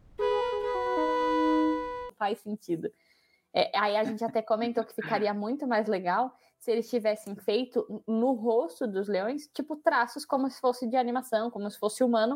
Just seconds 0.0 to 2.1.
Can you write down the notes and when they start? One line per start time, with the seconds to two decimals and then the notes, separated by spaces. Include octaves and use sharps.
0.19 G#4 B4
0.30 G#4
0.41 A#4
0.52 G#4
0.63 G#4 B4
0.75 F#4
0.86 F#4
0.97 D#4
1.08 D#4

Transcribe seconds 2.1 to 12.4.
faz sentido. É, aí a gente até comentou que ficaria muito mais legal se eles tivessem feito no rosto dos leões, tipo, traços como se fosse de animação, como se fosse humano